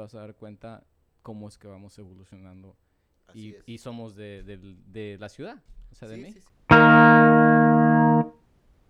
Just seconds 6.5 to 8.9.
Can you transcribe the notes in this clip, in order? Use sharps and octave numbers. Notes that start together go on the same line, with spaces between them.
D#3 A#3